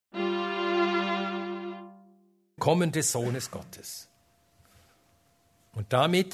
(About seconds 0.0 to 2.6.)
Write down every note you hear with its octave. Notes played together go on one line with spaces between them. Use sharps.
G3 F4